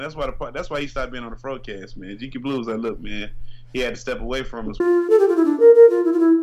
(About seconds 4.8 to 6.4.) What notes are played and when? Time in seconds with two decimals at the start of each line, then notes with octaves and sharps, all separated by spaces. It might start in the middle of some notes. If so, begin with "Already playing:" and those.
Already playing: F4
5.09 A4
5.19 G4
5.28 F4
5.36 E4
5.45 D4
5.59 A#4
5.75 A#4
5.89 F4
6.04 E4
6.12 F4
6.19 E4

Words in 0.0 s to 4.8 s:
That's why the that's why he stopped being on the broadcast, man. GQ Blue was like, look, man, he had to step away from us.